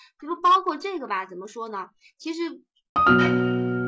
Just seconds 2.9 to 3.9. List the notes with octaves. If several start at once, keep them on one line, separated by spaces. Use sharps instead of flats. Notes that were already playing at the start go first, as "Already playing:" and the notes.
D#6
B2 F#3 F6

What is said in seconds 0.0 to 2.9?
比如包括这个吧，怎么说呢？其实